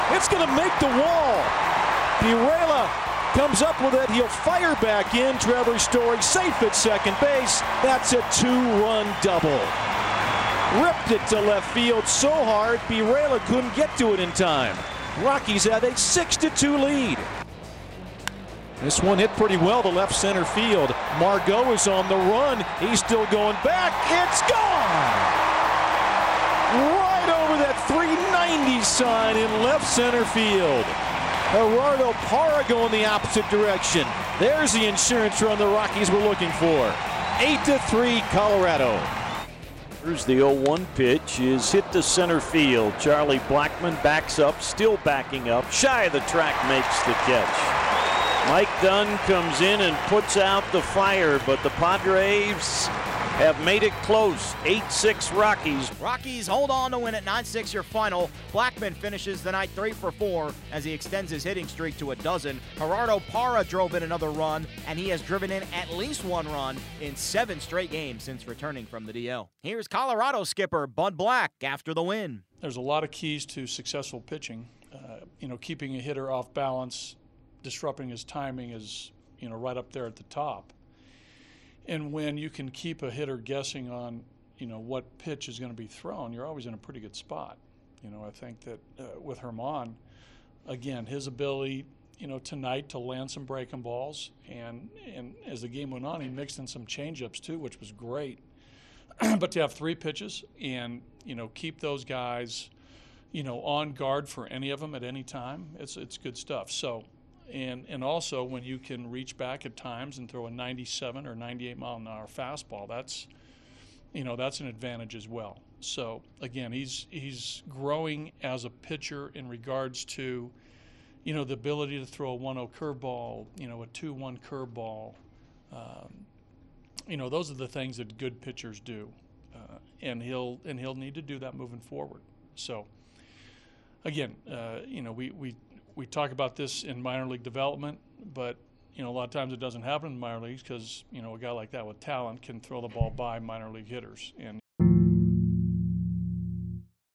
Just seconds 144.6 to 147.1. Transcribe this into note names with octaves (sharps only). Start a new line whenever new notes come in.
D#2 A2 F3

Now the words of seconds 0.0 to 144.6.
It's going to make the wall. Pirela comes up with it. He'll fire back in. Trevor Story safe at second base. That's a two-run double. Ripped it to left field so hard, Pirela couldn't get to it in time. Rockies have a 6-2 lead. This one hit pretty well to left center field. Margot is on the run. He's still going back. It's gone! Right over that 390 sign in left center field. Gerardo Parra going the opposite direction. There's the insurance run the Rockies were looking for. 8 to 3 Colorado. Here's the 0-1 pitch is hit to center field. Charlie Blackmon backs up, still backing up. Shy of the track makes the catch. Mike Dunn comes in and puts out the fire, but the Padres have made it close. 8-6 Rockies. Rockies hold on to win at 9-6 your final. Blackmon finishes the night 3 for 4 as he extends his hitting streak to a dozen. Gerardo Parra drove in another run, and he has driven in at least one run in seven straight games since returning from the DL. Here's Colorado skipper Bud Black after the win. There's a lot of keys to successful pitching. Uh, you know, keeping a hitter off balance, disrupting his timing is, you know, right up there at the top. And when you can keep a hitter guessing on, you know, what pitch is going to be thrown, you're always in a pretty good spot. You know, I think that uh, with Herman, again, his ability, you know, tonight to land some breaking balls, and and as the game went on, he mixed in some changeups too, which was great. but to have three pitches and you know keep those guys, you know, on guard for any of them at any time, it's it's good stuff. So and and also when you can reach back at times and throw a 97 or 98 mile an hour fastball, that's you know that's an advantage as well. So again, he's he's growing as a pitcher in regards to you know the ability to throw a 1-0 curveball, you know a 2-1 curveball. Um, you know those are the things that good pitchers do, uh, and he'll and he'll need to do that moving forward. So again, uh, you know we we we talk about this in minor league development, but you know a lot of times it doesn't happen in minor leagues because you know a guy like that with talent can throw the ball by minor league hitters, and